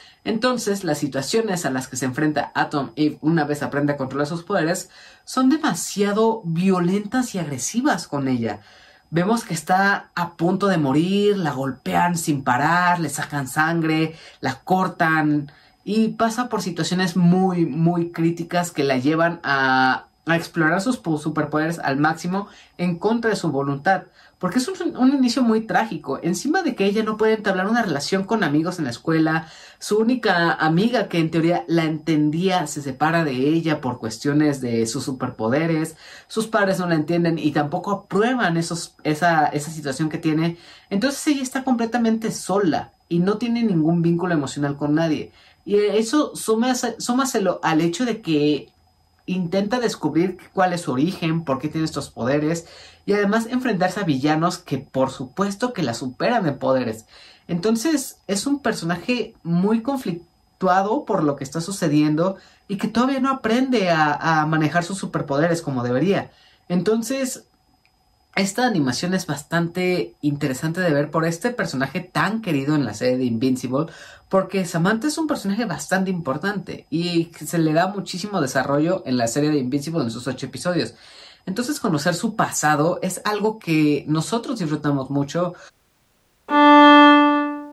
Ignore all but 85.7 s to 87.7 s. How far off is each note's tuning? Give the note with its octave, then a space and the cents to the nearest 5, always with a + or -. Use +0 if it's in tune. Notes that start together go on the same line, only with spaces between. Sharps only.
D4 -5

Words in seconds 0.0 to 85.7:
Entonces, las situaciones a las que se enfrenta Atom Eve una vez aprende a controlar sus poderes son demasiado violentas y agresivas con ella. Vemos que está a punto de morir, la golpean sin parar, le sacan sangre, la cortan, y pasa por situaciones muy, muy críticas que la llevan a, explorar sus superpoderes al máximo en contra de su voluntad. Porque es un, inicio muy trágico. Encima de que ella no puede entablar una relación con amigos en la escuela, su única amiga que en teoría la entendía se separa de ella por cuestiones de sus superpoderes, sus padres no la entienden y tampoco aprueban esa situación que tiene. Entonces ella está completamente sola y no tiene ningún vínculo emocional con nadie. Y eso súmaselo al hecho de que intenta descubrir cuál es su origen, por qué tiene estos poderes y además enfrentarse a villanos que por supuesto que la superan en poderes. Entonces es un personaje muy conflictuado por lo que está sucediendo y que todavía no aprende a, a manejar sus superpoderes como debería. Entonces esta animación es bastante interesante de ver por este personaje tan querido en la serie de Invincible, porque Samantha es un personaje bastante importante y se le da muchísimo desarrollo en la serie de Invincible en sus ocho episodios. Entonces conocer su pasado es algo que nosotros disfrutamos mucho,